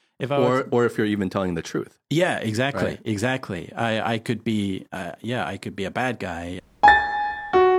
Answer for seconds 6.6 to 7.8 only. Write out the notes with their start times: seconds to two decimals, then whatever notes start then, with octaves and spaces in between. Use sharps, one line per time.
6.83 G#5 A6
7.53 F#4